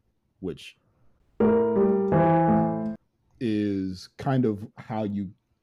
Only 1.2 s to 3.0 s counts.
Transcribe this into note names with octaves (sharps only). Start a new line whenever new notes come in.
A2 A#4
G3
E3 C5
A2